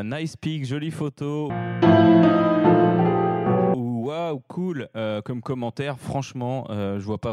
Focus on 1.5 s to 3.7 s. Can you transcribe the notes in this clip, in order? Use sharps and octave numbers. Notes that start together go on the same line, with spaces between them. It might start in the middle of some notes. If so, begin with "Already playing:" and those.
Already playing: A#2 F3
A2 F3 E4
D#4
A#2 F3 A4
G4
G#4
B2 F#3 G4